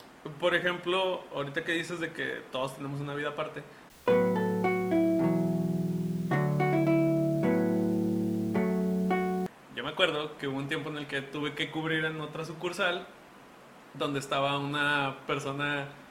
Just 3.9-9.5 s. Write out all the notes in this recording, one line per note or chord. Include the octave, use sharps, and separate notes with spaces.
A2 F#3 B3 B4
A4
F#4
E4
E2 B2 F#3
D2 D3 F#3 F#4
F#4
E4
E4
A2 F#3 B3
F#2 F#3 A3
F#4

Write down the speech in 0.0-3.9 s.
por ejemplo, ahorita que dices de que todos tenemos una vida aparte,